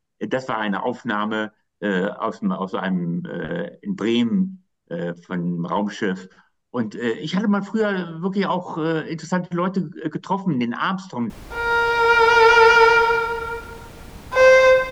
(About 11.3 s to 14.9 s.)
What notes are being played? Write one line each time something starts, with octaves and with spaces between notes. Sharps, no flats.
A#4
C5